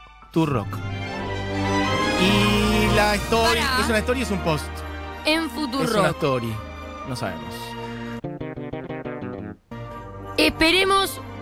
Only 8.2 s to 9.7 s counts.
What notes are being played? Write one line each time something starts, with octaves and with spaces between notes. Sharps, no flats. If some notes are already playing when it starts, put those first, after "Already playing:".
D3 F3
C3 D#3
B2 D3
C3 D#3
F3
C3 D#3
B2 D3
G2 B2
G2
F2 G#2